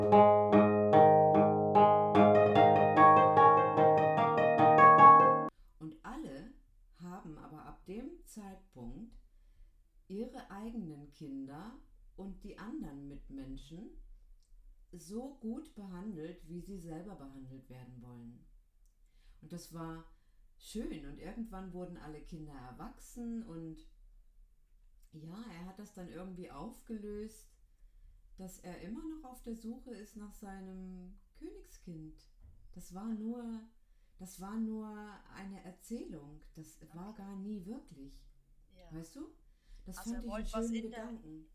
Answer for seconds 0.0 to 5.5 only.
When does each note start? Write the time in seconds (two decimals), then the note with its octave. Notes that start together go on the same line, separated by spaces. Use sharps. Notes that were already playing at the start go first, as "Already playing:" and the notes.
Already playing: G#2 D#5
0.12 G#3
0.52 G#2 D#5
0.93 D#3
1.34 G#2
1.75 G#3
2.15 G#2 F5
2.35 D#5
2.46 D#5
2.55 D#3 F5
2.76 D#5
2.97 D#3 C#5
3.16 C5
3.37 C#4 A#4
3.57 C5
3.77 D#3 C5
3.97 D#5
4.17 A#3 F5
4.37 D#5
4.58 D#3 D#5
4.78 C#5
4.98 C#4 C#5
5.20 C5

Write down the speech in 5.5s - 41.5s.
Und alle haben aber ab dem Zeitpunkt ihre eigenen Kinder und die anderen Mitmenschen so gut behandelt, wie sie selber behandelt werden wollen. Und das war schön und irgendwann wurden alle Kinder erwachsen und ja, er hat das dann irgendwie aufgelöst, dass er immer noch auf der Suche ist nach seinem Königskind. Das war nur, das war nur eine Erzählung. Das okay. war gar nie wirklich. Ja. Weißt du? Das also fand ich einen schönen Gedanken.